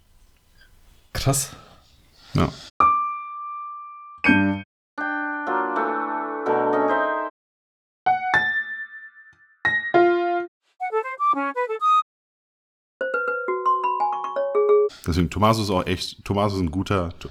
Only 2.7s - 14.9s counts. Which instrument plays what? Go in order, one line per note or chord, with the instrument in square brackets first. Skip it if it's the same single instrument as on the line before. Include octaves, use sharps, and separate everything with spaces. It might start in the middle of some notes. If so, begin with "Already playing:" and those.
[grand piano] D6
G2 D4 G6 C#7 D#7
[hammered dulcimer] D4 G5
F#3 A#3 F4
E3 A3
B2 D3 A3 A#4
C#4 G#4 D#5
D#4 C5 E5
[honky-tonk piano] F#5
A6
A#6
F4
[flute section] F#5
A4
C5
D6
C#4
B4
A4
D#6
[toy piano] C5
B4
B4
F#4
C6
B5
G#5
C#6
C#6
C#5
G#4
G#4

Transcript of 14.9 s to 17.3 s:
Deswegen, Thomas ist auch echt, Thomas ist ein guter.